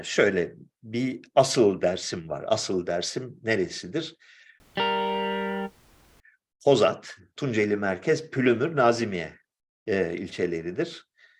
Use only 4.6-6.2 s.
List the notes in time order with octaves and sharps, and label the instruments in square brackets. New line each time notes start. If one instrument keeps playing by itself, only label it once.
[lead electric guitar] G3 A#4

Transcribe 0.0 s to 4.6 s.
şöyle bir asıl dersim var. Asıl dersim neresidir?